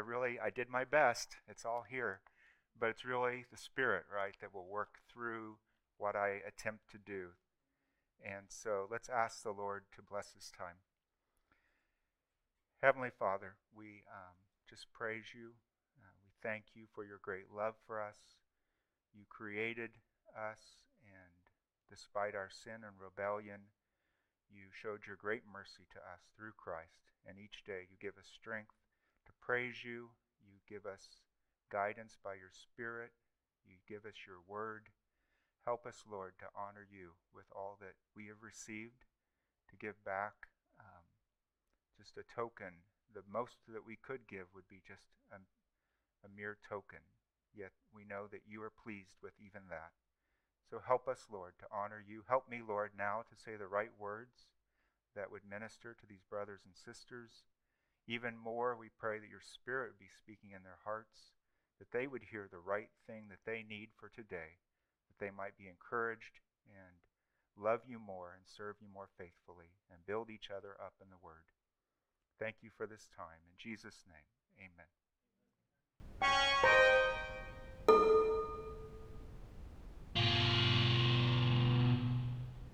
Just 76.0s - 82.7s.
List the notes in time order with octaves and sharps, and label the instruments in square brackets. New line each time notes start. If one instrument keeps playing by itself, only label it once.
[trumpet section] C#4 C#6 [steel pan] G5
[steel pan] C5 A#5 [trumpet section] D#5 G5
[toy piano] A4
[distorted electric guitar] B2 F4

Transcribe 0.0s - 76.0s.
really I did my best. It's all here, but it's really the Spirit, right, that will work through what I attempt to do. And so let's ask the Lord to bless this time. Heavenly Father, we um, just praise you. Uh, we thank you for your great love for us. You created us, and despite our sin and rebellion, you showed your great mercy to us through Christ. And each day you give us strength to praise you. You give us guidance by your Spirit. You give us your word. Help us, Lord, to honor you with all that we have received, to give back um, just a token. The most that we could give would be just a, a mere token, yet we know that you are pleased with even that. So help us, Lord, to honor you. Help me, Lord, now to say the right words that would minister to these brothers and sisters. Even more, we pray that your Spirit would be speaking in their hearts, that they would hear the right thing that they need for today, that they might be encouraged and love you more and serve you more faithfully and build each other up in the Word. Thank you for this time. In Jesus' name, amen.